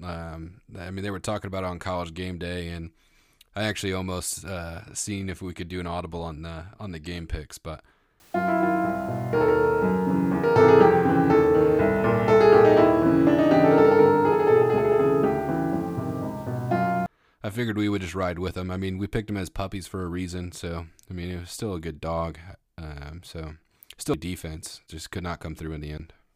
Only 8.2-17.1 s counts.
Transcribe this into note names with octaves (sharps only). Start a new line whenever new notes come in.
F#2 F4
E4
D#3 F4
C2
B2
D#2 A#4
A4
A#4
D#3
F#2
C#3 E3
E2
A#4
C3 E3 A4
G#4
F2 G4
C#3 E3
D#2 A4
D#3
C2
A#2
C2 A4
G#4
A#2 G4
D#4
D#2 E4
C#3 E3
E2 D4
D#4
C#3 E3 G4
A4
A#4
G2 A4
A#4
A4
D3 A#4
A4
E2 G#4
A4
G#4
B2 A4
G#4
A4
G#4
D2 A4
G#4
A4
C#3 E3 G#4
D2 G4
C#3 E3
F2
C3 D#3
C#2
B2
F#2 F4